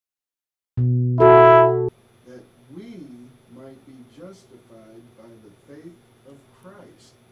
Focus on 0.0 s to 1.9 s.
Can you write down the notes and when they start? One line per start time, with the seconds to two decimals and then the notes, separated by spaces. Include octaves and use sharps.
0.77 B2
1.20 E4 F#4 A4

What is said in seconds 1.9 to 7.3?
that we might be justified by the faith of Christ,